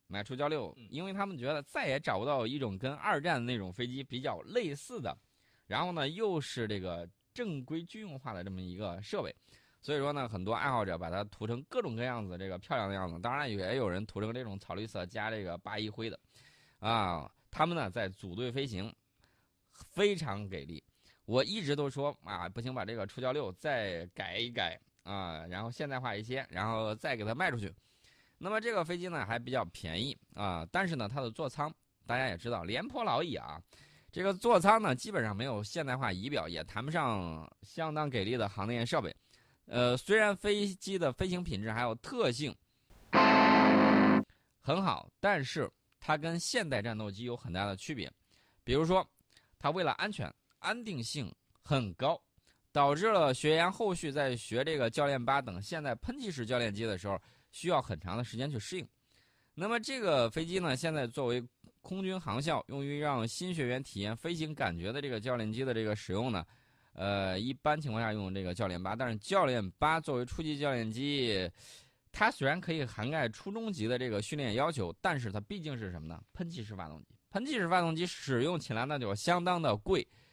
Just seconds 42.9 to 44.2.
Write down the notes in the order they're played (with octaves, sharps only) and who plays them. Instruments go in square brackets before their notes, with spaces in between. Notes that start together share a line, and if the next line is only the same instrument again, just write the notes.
[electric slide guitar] G#2 F#3 A3 C4 C5 A5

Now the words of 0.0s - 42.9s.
买出教六，因为他们觉得再也找不到一种跟二战那种飞机比较类似的，然后呢又是这个正规军用化的这么一个设备，所以说呢，很多爱好者把它涂成各种各样子这个漂亮的样子，当然也有人涂成这种草绿色加这个八一灰的，啊，他们呢在组队飞行非常给力，我一直都说啊不行，把这个出教六再改一改啊，然后现代化一些，然后再给它卖出去。那么这个飞机呢还比较便宜啊，但是呢它的座舱大家也知道廉颇老矣啊，这个座舱呢基本上没有现代化仪表，也谈不上相当给力的航天设备。呃，虽然飞机的飞行品质还有特性